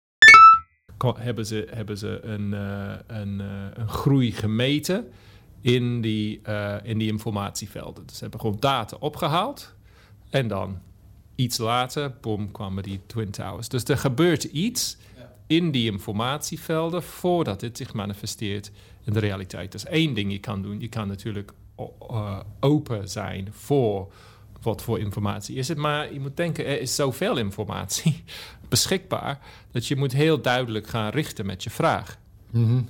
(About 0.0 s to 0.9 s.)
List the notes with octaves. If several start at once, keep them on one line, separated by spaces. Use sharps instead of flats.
A6
C#7
E6